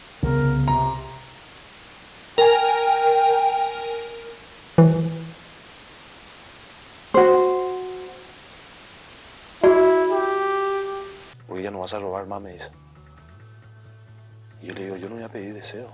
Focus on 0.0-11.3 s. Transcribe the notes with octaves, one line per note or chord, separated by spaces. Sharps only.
C2 C#3 B3 A#4
C3 A#5
A#4 G5 G#5
E3
F#4 C5
E4 F#4 G#4 D5
G4